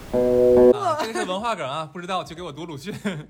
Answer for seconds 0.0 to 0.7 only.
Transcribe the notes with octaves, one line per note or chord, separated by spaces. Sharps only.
B2
B2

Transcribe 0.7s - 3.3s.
啊、这个是文化梗啊，不知道就给我读鲁迅。